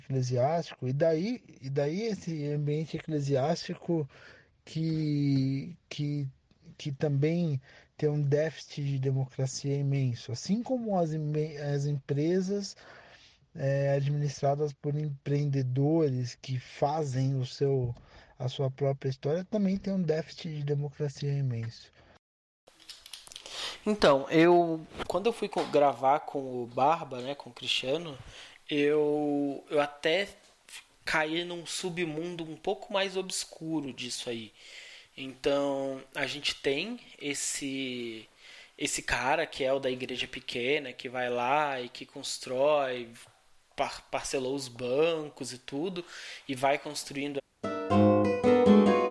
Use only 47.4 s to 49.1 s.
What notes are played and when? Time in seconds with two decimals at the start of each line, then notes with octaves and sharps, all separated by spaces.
47.63 D4 A#4 E5
47.90 G#2 C#3 F#4 C5 F5
48.24 B4
48.44 B3 D4 A4 A#4
48.66 G#3 A3 D4 F#4
48.86 D#4 F4 F#4 B4 C#5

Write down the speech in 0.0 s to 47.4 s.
eclesiástico e daí, e daí esse ambiente eclesiástico que, que, que também tem um déficit de democracia imenso, assim como as, as empresas é, administradas por empreendedores que fazem o seu, a sua própria história, também tem um déficit de democracia imenso. Então, eu quando eu fui gravar com o Barba, né, com o Cristiano, eu, eu até caí num submundo um pouco mais obscuro disso aí. Então, a gente tem esse esse cara que é o da igreja pequena, que vai lá e que constrói, par parcelou os bancos e tudo, e vai construindo